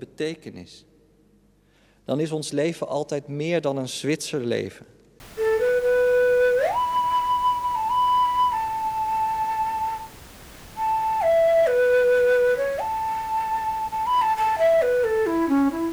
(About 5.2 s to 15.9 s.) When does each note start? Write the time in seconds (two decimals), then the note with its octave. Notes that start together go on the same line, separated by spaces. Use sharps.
5.38 A4
5.60 B4
5.83 B4
6.73 B5
7.63 B5
7.76 A5
7.90 B5
8.53 A5
10.77 A5
11.22 E5
11.67 B4
12.57 C#5
12.79 A5
13.91 A5
14.06 B5
14.22 A5
14.37 A5
14.59 E5
14.82 B4
15.04 A4
15.26 E4
15.49 C#4
15.71 E4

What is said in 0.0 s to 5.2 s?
betekenis. Dan is ons leven altijd meer dan een Zwitser leven